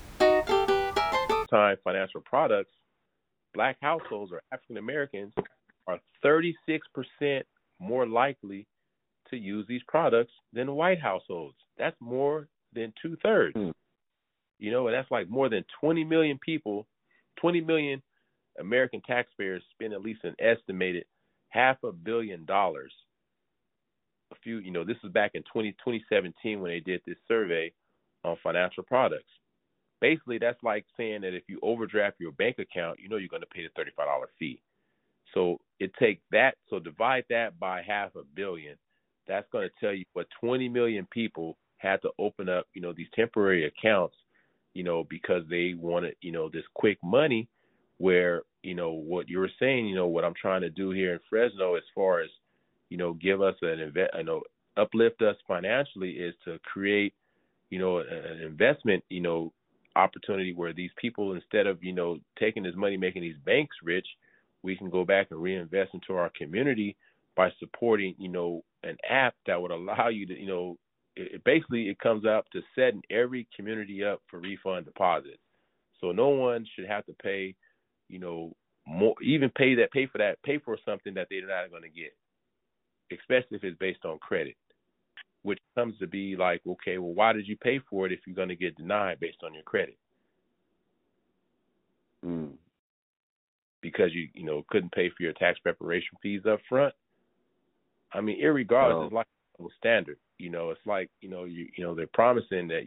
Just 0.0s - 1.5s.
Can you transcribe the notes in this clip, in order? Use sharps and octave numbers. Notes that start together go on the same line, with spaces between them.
D#4 F#4 A#5
G4 A4 F5
G4 B4
A#4 E5 G#5
C5 A5 C6
A4 D6 D#6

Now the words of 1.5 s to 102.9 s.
time financial products, black households or African Americans are 36% more likely to use these products than white households. That's more than two thirds. Mm. You know, and that's like more than 20 million people, 20 million American taxpayers spend at least an estimated half a billion dollars. A few, you know, this was back in 20, 2017 when they did this survey on financial products. Basically, that's like saying that if you overdraft your bank account, you know you're going to pay the $35 fee. So it takes that, so divide that by half a billion. That's going to tell you what 20 million people had to open up, you know, these temporary accounts you know, because they wanted, you know, this quick money where, you know, what you were saying, you know, what I'm trying to do here in Fresno as far as, you know, give us an invest, you know, uplift us financially is to create, you know, an investment, you know, opportunity where these people, instead of, you know, taking this money, making these banks rich, we can go back and reinvest into our community by supporting, you know, an app that would allow you to, you know, it, basically it comes up to setting every community up for refund deposits. So no one should have to pay, you know, more even pay that pay for that pay for something that they're not going to get, especially if it's based on credit, which comes to be like, okay, well, why did you pay for it if you're going to get denied based on your credit? Mm. Because you you know couldn't pay for your tax preparation fees up front. I mean, irregardless, well, it's like a standard. You know, it's like you know you you know they're promising that